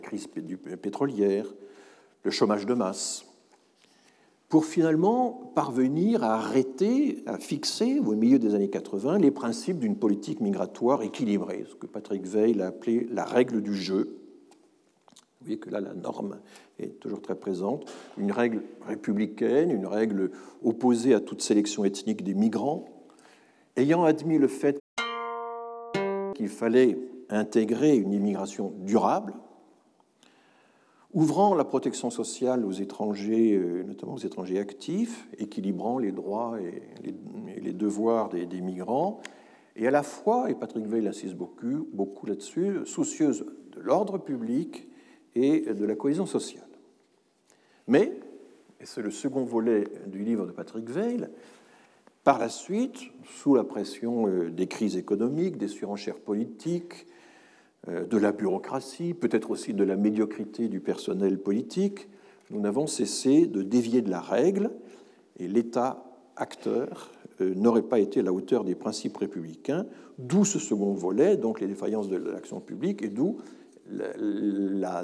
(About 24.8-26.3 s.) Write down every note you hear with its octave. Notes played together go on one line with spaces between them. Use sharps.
A#3 C6
G3